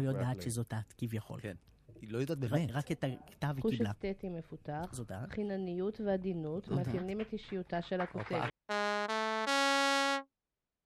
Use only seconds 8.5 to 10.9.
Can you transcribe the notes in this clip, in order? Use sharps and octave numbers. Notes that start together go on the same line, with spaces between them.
G#3
A3
C#4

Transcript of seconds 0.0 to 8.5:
יודעת? שזאת את, כביכול. כן. היא לא יודעת רק- באמת. רק את הכתב היא חוש קיבלה. אסתטי מפותח. חינניות ועדינות מאפיינים את אישיותה של הופה, הכותבת.